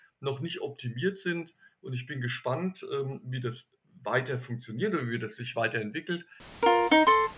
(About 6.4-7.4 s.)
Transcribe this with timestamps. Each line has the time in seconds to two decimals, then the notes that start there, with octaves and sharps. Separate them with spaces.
6.63 F4 A#4
6.91 D#4
7.07 A4 C6